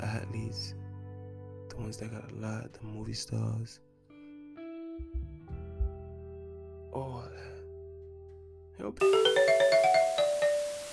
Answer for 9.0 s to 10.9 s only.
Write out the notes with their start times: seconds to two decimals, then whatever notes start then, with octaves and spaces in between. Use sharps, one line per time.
9.01 G4
9.13 A4
9.25 B4
9.36 C#5
9.48 E5
9.60 C#5
9.72 E5
9.84 F#5
9.94 E5
10.18 D5
10.42 D5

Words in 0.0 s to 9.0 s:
athletes, the ones that got a lot, the movie stars, all that. Help